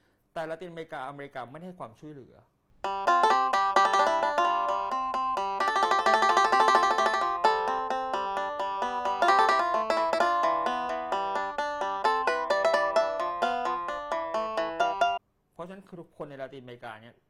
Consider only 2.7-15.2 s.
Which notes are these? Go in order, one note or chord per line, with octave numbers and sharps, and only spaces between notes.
G3
C4 F4
A4
C4 G4
G3 G4
G3 G4
A4
G4
D4
E4
D4
F4
G3
G3
C4
C4
G3
D4 G4
A4
G4
F3 A4
G4
A4
A3 G4
A4
G4
F3 A4
G4
A4
C4 G4
A4
G4
F3 A4
G4
A4
A3 G4
A4
G4
F3
G3 A4
C4
C4
G3
D4
G3
B3
G3
F4
C4 G4
A4
E3 G4
F4
A3
E4
E3
E4
D4 F4
E3
B3
E3
G3
D4
D4
G3
C4 A4
E3 B4
G3 D5
E5
E3 D5
D4 E5
F3
B3 F5
F3
D4
E3
A3
E3
G3 F5
F5